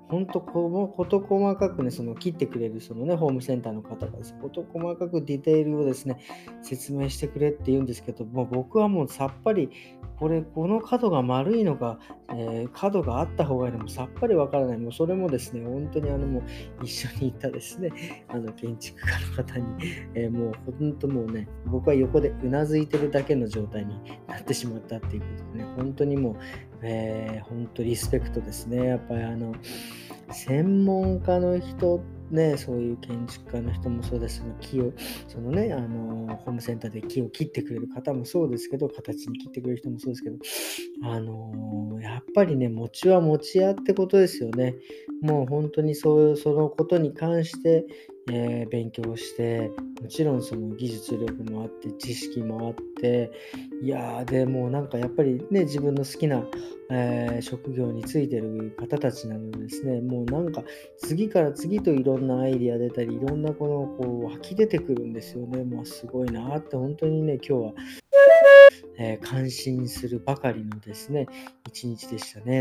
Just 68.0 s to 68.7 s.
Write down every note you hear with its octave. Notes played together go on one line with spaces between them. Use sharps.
C#5
E5
C#5